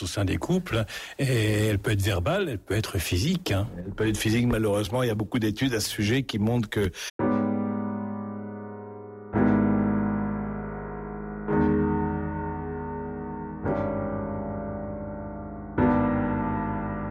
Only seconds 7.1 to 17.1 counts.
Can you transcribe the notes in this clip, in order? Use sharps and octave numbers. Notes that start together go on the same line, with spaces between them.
G#2 G3 B3 G4 C#5
G#1 G#2 G3 B3 E4
E2 D#3 G#3
G#1 G2 G3 C#4
G#1 G2 G3 B3 G4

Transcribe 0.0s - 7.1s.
au sein des couples. Et elle peut être verbale, elle peut être physique. Hein. Elle peut être physique, malheureusement. Il y a beaucoup d'études à ce sujet qui montrent que